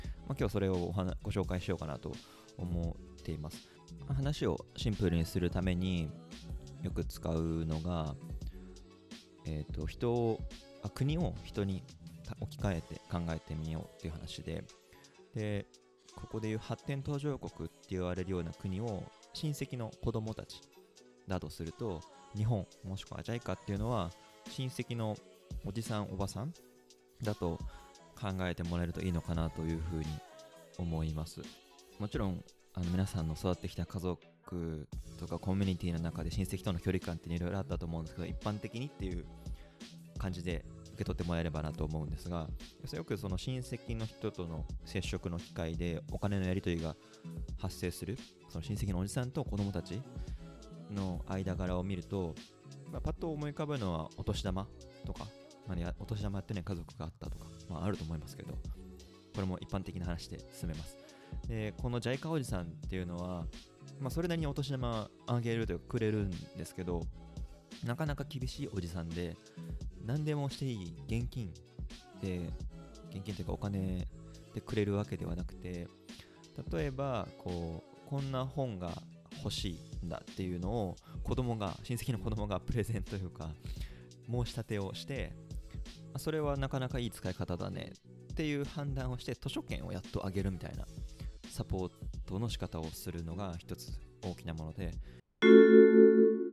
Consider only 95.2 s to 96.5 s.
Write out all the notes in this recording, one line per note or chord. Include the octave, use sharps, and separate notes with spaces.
A3 C#4 F4 F#4 A4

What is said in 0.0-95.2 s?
まあ、今日それをご紹介しようかなと思っています。話をシンプルにするためによく使うのが、えーと、人をあ国を人に置き換えて考えてみようっていう話で。でここでいう発展途上国って言われるような国を親戚の子供たちだとすると 日本もしくは JICA っていうのは 親戚のおじさんおばさんだと考えてもらえるといいのかなというふうに思います。もちろんあの皆さんの育ってきた家族とかコミュニティの中で親戚との距離感っていろいろあったと思うんですけど一般的にっていう感じで受け取ってもらえればなと思うんですがよくその親戚の人との接触の機会でお金のやり取りが発生するその親戚のおじさんと子供たちの間柄を見ると、まあ、パッと思い浮かぶのはお年玉とか、まあお年玉ってね家族があったとか、まあ、あると思いますけどこれも一般的な話で進めます。でこのジャイカおじさんっていうのは、まあ、それなりにお年玉あげるというかくれるんですけどなかなか厳しいおじさんで何でもしていい現金で現金というかお金でくれるわけではなくて例えばこうこんな本が欲しいんだっていうのを子供が親戚の子供が プレゼントというか申し立てをしてそれはなかなかいい使い方だねっていう判断をして図書券をやっとあげるみたいなサポートの仕方をするのが一つ大きなもので